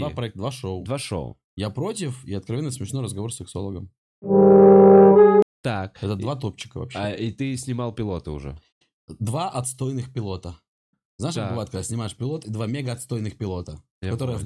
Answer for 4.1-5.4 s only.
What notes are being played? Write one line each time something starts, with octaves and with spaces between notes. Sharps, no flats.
G#2 D#3 G3
G3 G#4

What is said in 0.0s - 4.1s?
два проекта, два шоу. Два шоу. Я против и откровенно смешной разговор с сексологом.